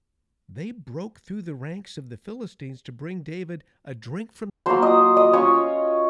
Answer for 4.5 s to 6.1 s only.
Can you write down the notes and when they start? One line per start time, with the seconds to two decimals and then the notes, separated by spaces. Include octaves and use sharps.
4.66 F#3 A#3 F4 C5 C6
4.82 D#5 D#6
5.17 D#5 D#6
5.33 C#4 F4 C#5 C#6